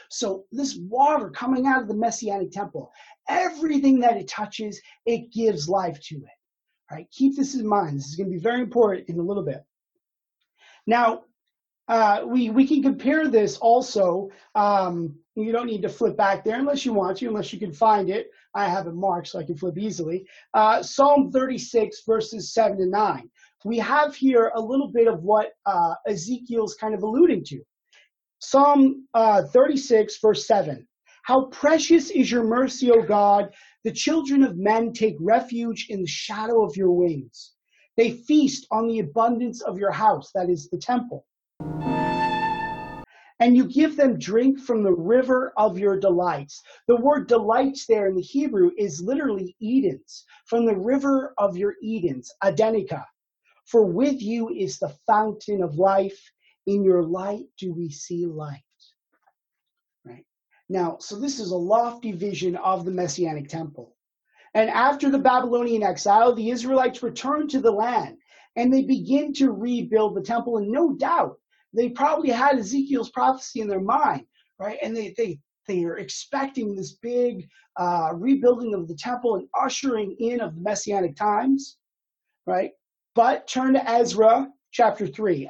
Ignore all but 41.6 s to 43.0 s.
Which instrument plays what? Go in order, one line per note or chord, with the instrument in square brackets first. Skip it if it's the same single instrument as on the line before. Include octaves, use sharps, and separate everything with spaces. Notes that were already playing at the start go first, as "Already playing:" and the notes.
Already playing: [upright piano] E1 D#2 D#3 F#3
[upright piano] C3 F3 A#3 D#4 [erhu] A5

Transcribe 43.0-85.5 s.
and you give them drink from the river of your delights. The word delights there in the Hebrew is literally Edens, from the river of your Edens, Adenica. For with you is the fountain of life. In your light do we see light. Right? Now, so this is a lofty vision of the Messianic temple. And after the Babylonian exile, the Israelites return to the land and they begin to rebuild the temple. And no doubt, they probably had Ezekiel's prophecy in their mind, right? And they, they They are expecting this big uh, rebuilding of the temple and ushering in of the messianic times, right? But turn to Ezra chapter 3.